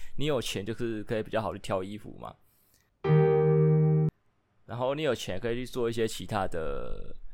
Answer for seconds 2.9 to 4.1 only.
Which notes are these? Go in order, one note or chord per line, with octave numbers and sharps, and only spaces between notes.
D#2 D#3 G4